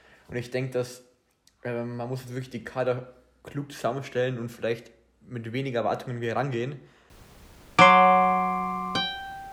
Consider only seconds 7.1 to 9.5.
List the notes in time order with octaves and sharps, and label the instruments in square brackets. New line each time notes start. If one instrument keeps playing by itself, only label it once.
[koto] F#3 [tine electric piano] C6 D6
[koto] G5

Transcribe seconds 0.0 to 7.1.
Und ich denke, dass ähm, man muss wirklich die Kader klug zusammenstellen und vielleicht mit weniger Erwartungen wir rangehen